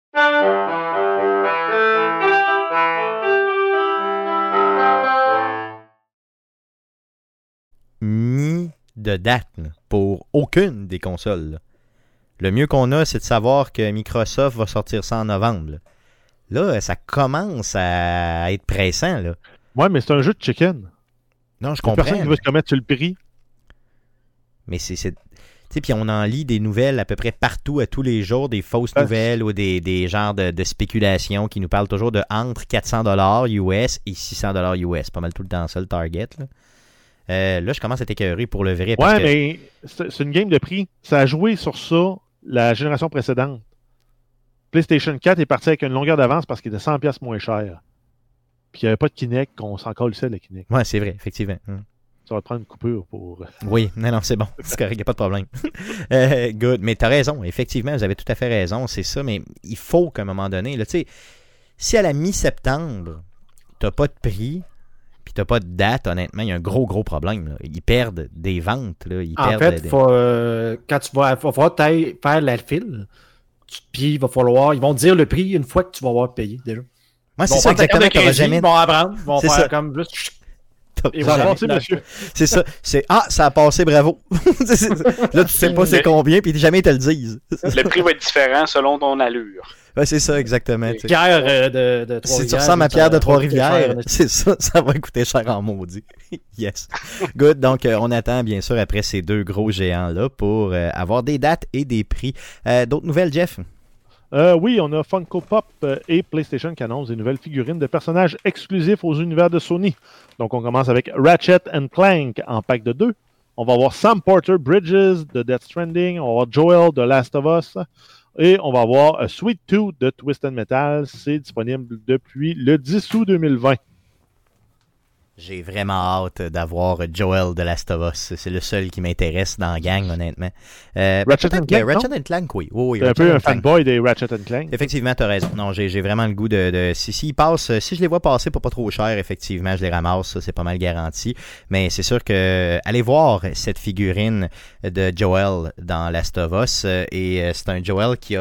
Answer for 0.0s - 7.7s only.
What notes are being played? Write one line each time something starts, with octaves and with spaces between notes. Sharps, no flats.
D4
G2
E3
G2
G2
E3
A3
E3
G4
E4
E3
A3
G4
G4
E4
G3
E4
G2
C4
C4
A2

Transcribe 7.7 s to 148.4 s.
ni de date là, pour aucune des consoles. Le mieux qu'on a, c'est de savoir que Microsoft va sortir ça en novembre. Là, ça commence à être pressant. Là. Ouais, mais c'est un jeu de chicken. Non, je comprends. personne qui veut se commettre sur le prix. Mais c'est. c'est- Tu sais, puis on en lit des nouvelles à peu près partout, à tous les jours, des fausses Ah, nouvelles ou des, des genres de, de spéculations qui nous parlent toujours de entre 400$ US et 600$ US. Pas mal tout le temps ça, le target. Là, Euh, là je commence à être écœuré pour le vrai. Parce Ouais, que mais c'est une game de prix. Ça a joué sur ça la génération précédente. PlayStation 4 est parti avec une longueur d'avance parce qu'il était 100$ piastres moins cher. Puis il n'y avait pas de Kinect, qu'on s'en calissait le Kinect. Ouais, c'est vrai, effectivement. Hum. Ça va te prendre une coupure pour. Oui, non, non, c'est bon. C'est correct, y a pas de problème. Euh, good. Mais t'as raison. Effectivement, vous avez tout à fait raison. C'est ça, mais il faut qu'à un moment donné, là, tu sais, si à la mi-septembre, t'as pas de prix, puis t'as pas de date, honnêtement, il y a un gros, gros problème. là. Ils perdent des ventes. Là. Ils En perdent fait, des- faut, euh, quand tu vas, va falloir t'ailles faire la file, tu- puis il va falloir, ils vont te dire le prix une fois que tu vas avoir payé déjà. Ouais, c'est ça, exactement. Ils vont apprendre, ils vont faire ça. comme juste. Et Ça a voilà. passé, monsieur. C'est ça. C'est Ah, ça a passé, bravo. Là, tu sais pas c'est combien, puis jamais ils te le disent. Le prix va être différent selon ton allure. Ouais, c'est ça, exactement. sais. Pierre euh, de, de Trois-Rivières. Si tu ressembles à Pierre de Trois-Rivières, c'est ça, ça va coûter cher en maudit. yes. Good. Donc, euh, on attend bien sûr après ces deux gros géants-là pour euh, avoir des dates et des prix. Euh, D'autres nouvelles, Jeff? Euh, oui, on a Funko Pop euh, et PlayStation qui annoncent des nouvelles figurines de personnages exclusifs aux univers de Sony. Donc, on commence avec Ratchet and Clank en pack de deux. On va avoir Sam Porter Bridges de Death Stranding. On va avoir Joel de Last of Us. Et on va avoir Sweet Tooth de Twisted Metal. C'est disponible depuis le 10 août 2020. J'ai vraiment hâte d'avoir Joel de Last of Us. C'est le seul qui m'intéresse dans la gang, honnêtement. Euh, Ratchet and Clank, Ratchet and Clank, oui. oui, un peu un fanboy des Ratchet and Clank. Effectivement, t'as raison. Non, j'ai vraiment le goût de. de si, s'ils passent, si je les vois passer pour pas trop cher, effectivement, je les ramasse. Ça, c'est pas mal garanti. Mais c'est sûr que allez voir cette figurine de Joel dans Last of Us. euh, Et euh, c'est un Joel qui a.